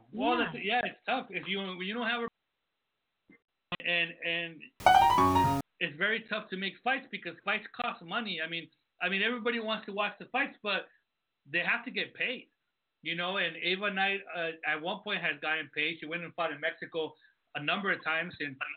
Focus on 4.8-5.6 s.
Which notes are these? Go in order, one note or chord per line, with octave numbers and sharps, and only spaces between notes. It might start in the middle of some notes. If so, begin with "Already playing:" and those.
F#5
G5
A#5
B5
F#2 C#6
A#5
C#3